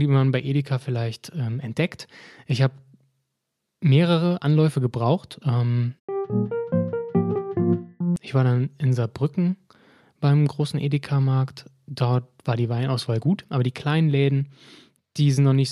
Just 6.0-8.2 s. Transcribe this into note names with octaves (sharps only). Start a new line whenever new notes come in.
G4
A#2 G3 A#3 G#4
A#4
G#2 F3 A#3 C5
A#4
G#2 F3 A#3 G4
G#4
G4
G#2 F3 A#3 F4
F3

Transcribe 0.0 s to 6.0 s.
die man bei Edeka vielleicht ähm, entdeckt. Ich habe mehrere Anläufe gebraucht. Ähm,